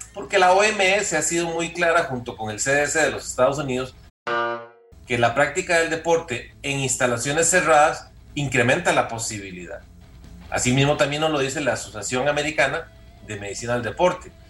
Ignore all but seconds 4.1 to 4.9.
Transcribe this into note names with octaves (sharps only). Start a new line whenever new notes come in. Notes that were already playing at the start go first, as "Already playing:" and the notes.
A#2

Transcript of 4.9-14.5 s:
que la práctica del deporte en instalaciones cerradas incrementa la posibilidad. Asimismo también nos lo dice la Asociación Americana de Medicina del Deporte.